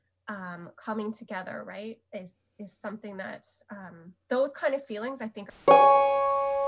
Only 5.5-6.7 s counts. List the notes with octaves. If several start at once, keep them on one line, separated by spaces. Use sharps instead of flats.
C#5 G#5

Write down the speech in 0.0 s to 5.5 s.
um, coming together, right, is is something that um, those kind of feelings I think